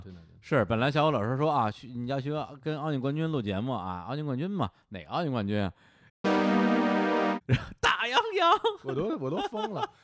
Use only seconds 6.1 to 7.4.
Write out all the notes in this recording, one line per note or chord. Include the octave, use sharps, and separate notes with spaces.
G3 A#3 B3 D#4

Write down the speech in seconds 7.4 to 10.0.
大洋洋，我都我都疯了。